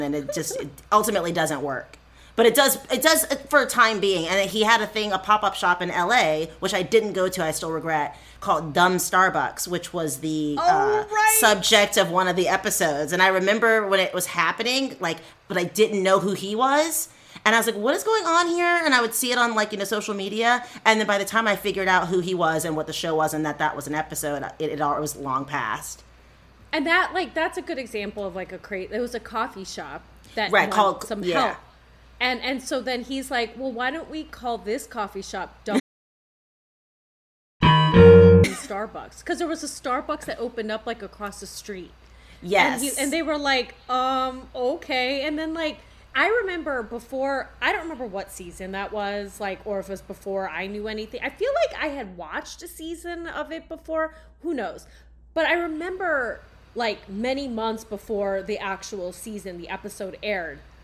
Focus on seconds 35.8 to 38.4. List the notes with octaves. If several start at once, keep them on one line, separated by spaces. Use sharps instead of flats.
D#3 B5
F#2 F3 A#4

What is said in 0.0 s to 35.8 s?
And it just it ultimately doesn't work but it does it does for a time being and he had a thing a pop-up shop in la which i didn't go to i still regret called dumb starbucks which was the oh, uh, right. subject of one of the episodes and i remember when it was happening like but i didn't know who he was and I was like, what is going on here? And I would see it on like, you know, social media. And then by the time I figured out who he was and what the show was and that that was an episode, it, it, all, it was long past. And that, like, that's a good example of like a crate. It was a coffee shop that right, called some yeah. help And and so then he's like, well, why don't we call this coffee shop Dumb